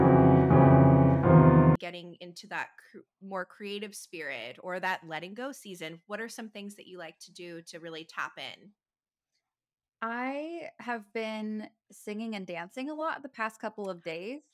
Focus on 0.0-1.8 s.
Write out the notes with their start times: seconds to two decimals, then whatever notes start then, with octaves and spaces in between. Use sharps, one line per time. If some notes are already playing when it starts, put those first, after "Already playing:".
Already playing: F2 C#3 E3 F#3 F#4
0.50 F2 C#3 E3
1.23 E2 C3 D#3 F3 F4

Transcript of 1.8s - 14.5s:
getting into that cr- more creative spirit or that letting go season, what are some things that you like to do to really tap in? I have been singing and dancing a lot the past couple of days,